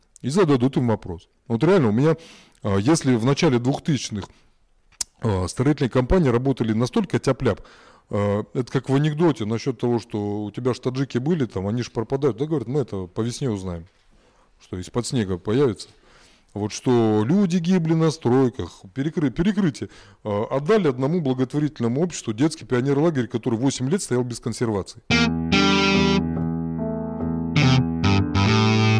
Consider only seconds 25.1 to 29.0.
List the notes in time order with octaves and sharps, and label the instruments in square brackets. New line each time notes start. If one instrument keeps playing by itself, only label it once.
[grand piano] E2 [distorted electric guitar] A#3
[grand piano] D3 [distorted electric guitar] G3
[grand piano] E2
E2
A3
E2
[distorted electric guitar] D3
[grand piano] E2 [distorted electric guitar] C3
[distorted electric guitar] G2 [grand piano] D3
[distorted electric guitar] G2
[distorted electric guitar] A2 [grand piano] G3